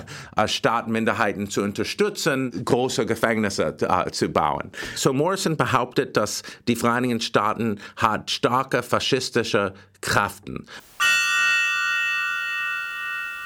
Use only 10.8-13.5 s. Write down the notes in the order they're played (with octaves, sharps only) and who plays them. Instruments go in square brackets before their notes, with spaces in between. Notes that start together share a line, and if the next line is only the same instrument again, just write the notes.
[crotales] D6 F6 F#6 A#6 E7 F#7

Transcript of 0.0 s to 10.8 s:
statt Minderheiten zu unterstützen, große Gefängnisse äh, zu bauen. So Morrison behauptet, dass die Vereinigten Staaten hat starke faschistische Kräften.